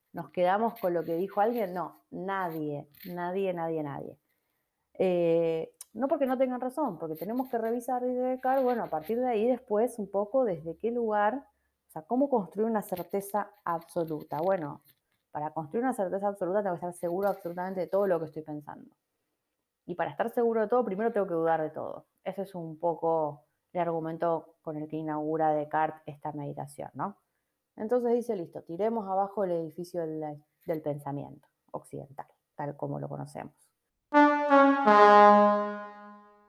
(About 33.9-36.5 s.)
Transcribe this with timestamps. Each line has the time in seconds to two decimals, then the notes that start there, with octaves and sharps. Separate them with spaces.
34.14 D4
34.50 C#4
34.86 G#3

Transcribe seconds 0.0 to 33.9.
¿Nos quedamos con lo que dijo alguien? No, nadie, nadie, nadie, nadie. Eh, no porque no tengan razón, porque tenemos que revisar y dedicar, bueno, a partir de ahí después un poco desde qué lugar, o sea, cómo construir una certeza absoluta. Bueno, para construir una certeza absoluta tengo que estar seguro absolutamente de todo lo que estoy pensando. Y para estar seguro de todo, primero tengo que dudar de todo. Ese es un poco el argumento con el que inaugura Descartes esta meditación, ¿no? Entonces dice, listo, tiremos abajo el edificio del, pensamiento occidental, tal como lo conocemos.